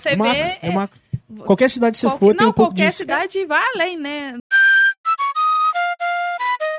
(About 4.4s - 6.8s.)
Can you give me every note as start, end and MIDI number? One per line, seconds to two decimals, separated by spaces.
4.52 4.89 91
5.06 5.14 88
5.19 5.31 85
5.35 5.72 87
5.74 5.93 77
6.00 6.37 77
6.39 6.55 83
6.60 6.76 75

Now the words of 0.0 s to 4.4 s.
Você macro, vê. é macro. Qualquer cidade que você for, tem não, um pouco qualquer disso. cidade vai além, né?